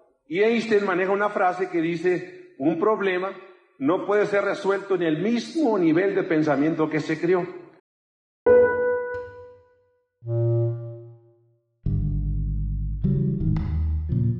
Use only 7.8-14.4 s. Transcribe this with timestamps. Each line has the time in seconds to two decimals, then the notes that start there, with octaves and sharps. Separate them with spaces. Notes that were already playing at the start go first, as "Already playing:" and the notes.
8.46 B4
10.23 A#2
11.86 G#1 D3 G3
13.04 C#3 E3 F#3 G3
13.40 D1 G#2 D#3
13.60 D#2
14.09 A#2 C#3 F3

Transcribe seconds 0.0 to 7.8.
Y Einstein maneja una frase que dice, un problema no puede ser resuelto en el mismo nivel de pensamiento que se creó.